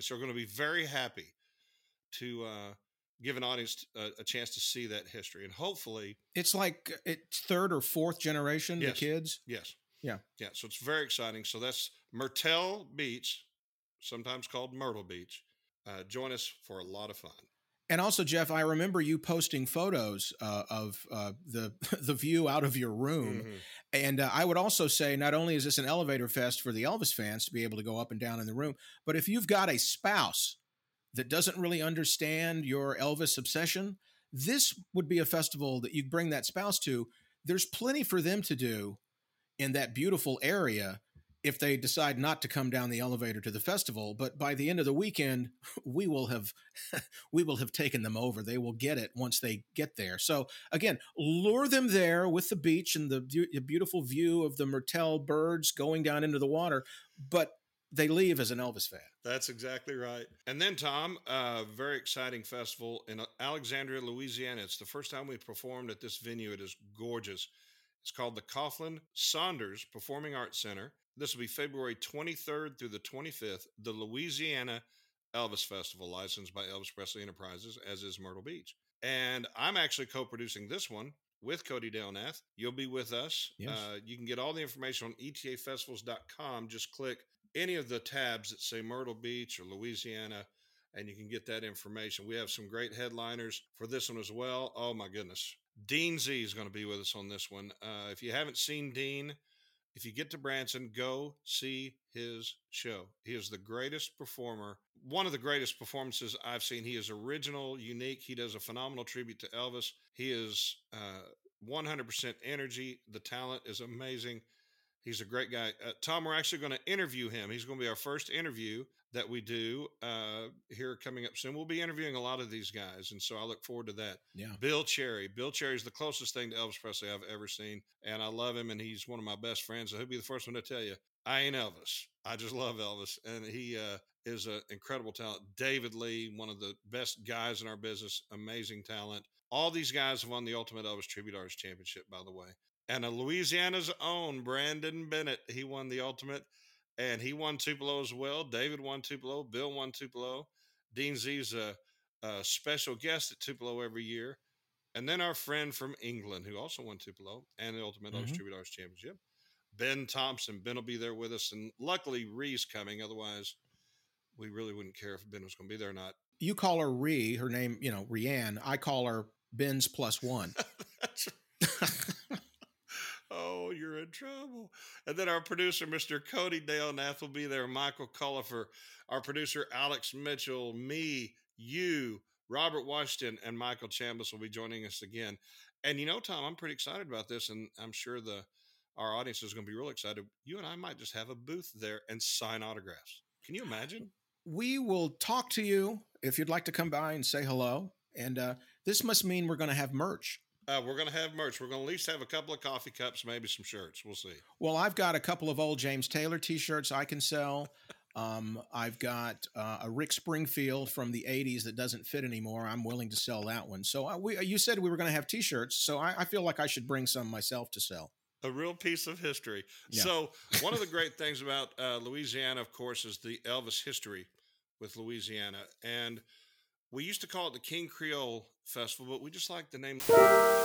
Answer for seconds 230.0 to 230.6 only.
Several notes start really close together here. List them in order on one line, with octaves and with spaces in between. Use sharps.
A#4 E5 G4